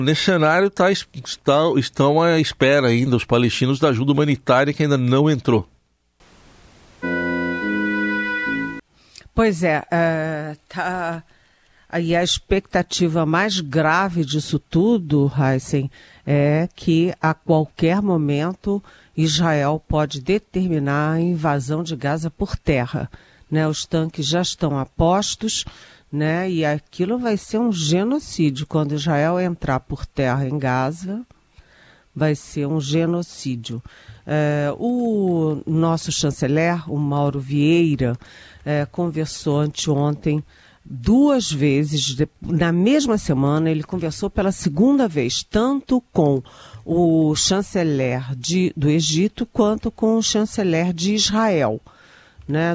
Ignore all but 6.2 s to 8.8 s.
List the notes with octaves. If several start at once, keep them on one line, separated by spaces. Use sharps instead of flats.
F2 B4
G#2
A1